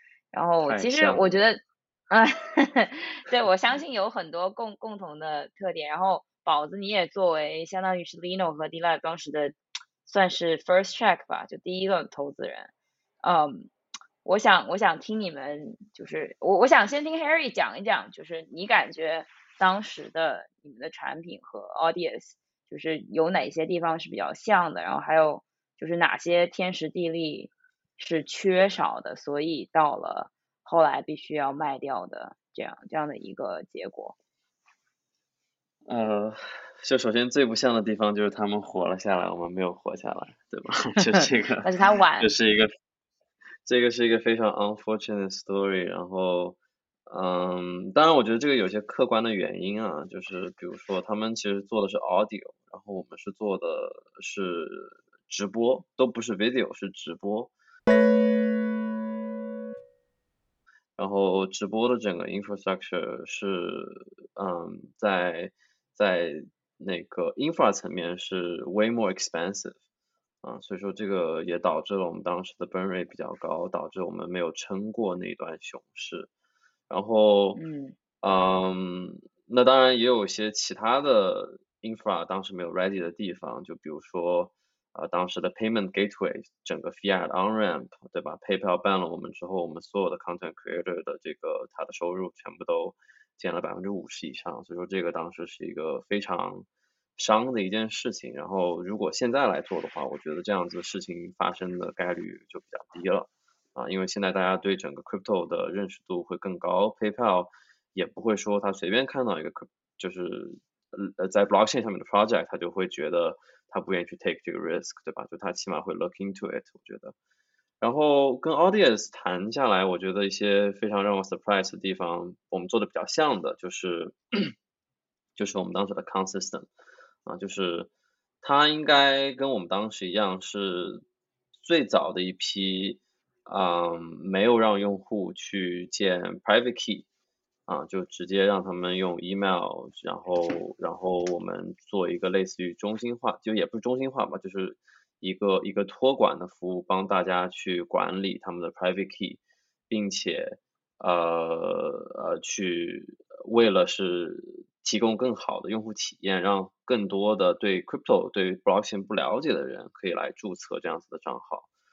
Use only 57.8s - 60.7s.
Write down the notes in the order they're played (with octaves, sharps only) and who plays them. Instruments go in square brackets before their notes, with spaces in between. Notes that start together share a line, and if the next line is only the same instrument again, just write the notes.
[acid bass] A3 [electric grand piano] B4 C#5 A#6